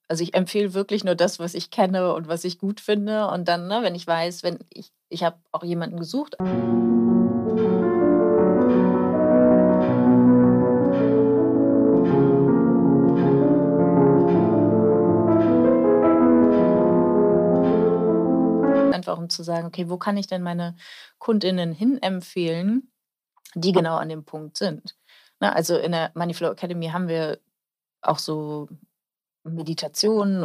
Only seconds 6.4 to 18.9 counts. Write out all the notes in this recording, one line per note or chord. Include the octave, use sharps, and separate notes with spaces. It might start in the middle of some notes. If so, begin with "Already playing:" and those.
Already playing: F#3
A#2
A#2
A#3
F#3
A#2
A3
F#3
F4
D4
A3
F#3
B3
F#3
F#3
D#4
B3
F#3
F#3
B2
B2
B3
F#3
B2
C#4
A3
A3
E4
C#4
A3
F3
C#3
C#3
A#3
F3
C#3
F3
C#3
D4
A3
F3
C#3
F3
A2
D4
A3
F3
A2
E4
B3
C5
G#4
E4
B3
G#3
F3
F3
B3
G#3
F3
C4
A3
A3
E4
C4
A3
C#4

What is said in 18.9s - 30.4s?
einfach um zu sagen, okay, wo kann ich denn meine Kundinnen hin empfehlen, die genau an dem Punkt sind. Na, also in der Moneyflow Academy haben wir auch so Meditationen